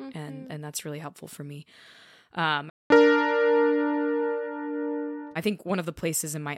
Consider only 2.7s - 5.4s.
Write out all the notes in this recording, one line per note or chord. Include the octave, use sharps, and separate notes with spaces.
D4 A#4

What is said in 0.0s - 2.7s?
mm-hmm. and and that's really helpful for me um,